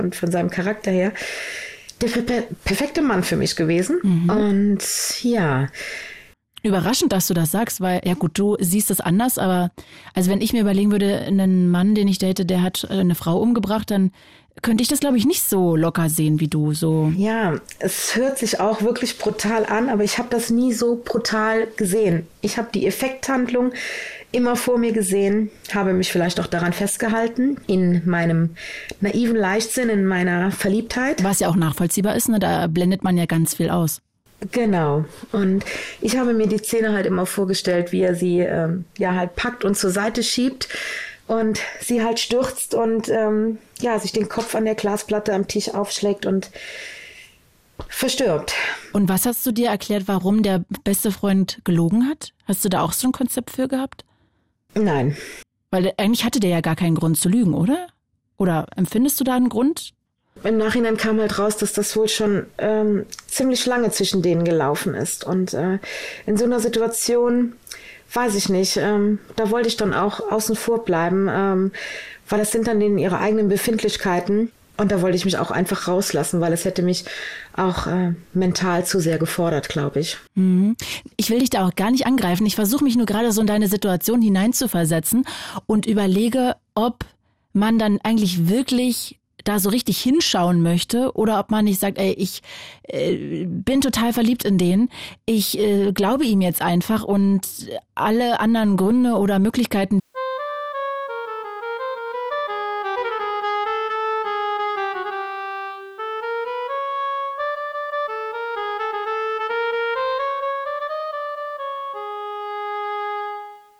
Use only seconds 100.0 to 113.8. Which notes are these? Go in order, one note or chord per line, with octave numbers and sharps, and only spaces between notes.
C5
D5
C#5
A#4
A4
G#4
A#4
C5
A#4
B4
D5
G#4
G4
B4
A#4
A4
G#4
G#4
A4
A4
G#4
G#4
G4
F#4
G#4
G4
A4
A#4
B4
C#5
D5
D5
D5
D5
A4
A#4
G#4
A4
G#4
A4
A4
A#4
A#4
C5
C#5
C#5
D5
D5
D#5
D5
D5
C#5
G#4